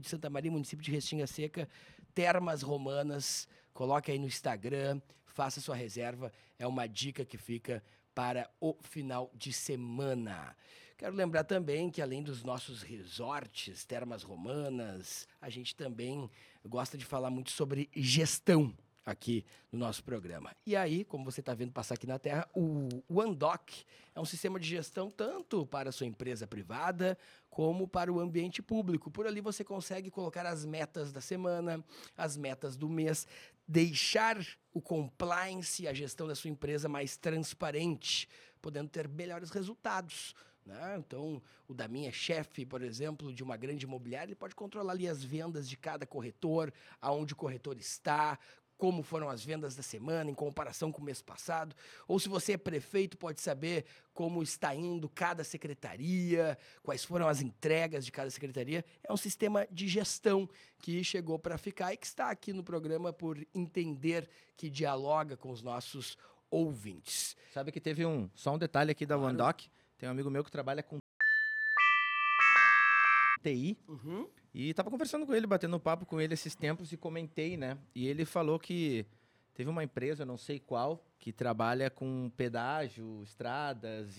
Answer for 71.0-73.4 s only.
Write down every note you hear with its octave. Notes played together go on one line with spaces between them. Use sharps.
A6
D6 A6 B6 D7 E7 G7
C#6 E6 G#6 A#6 C#7 E7
D6 G6 G#6 A#6 C7 E7
E6 D7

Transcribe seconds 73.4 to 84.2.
TI uhum. e estava conversando com ele, batendo papo com ele esses tempos e comentei, né? E ele falou que Teve uma empresa, não sei qual, que trabalha com pedágio, estradas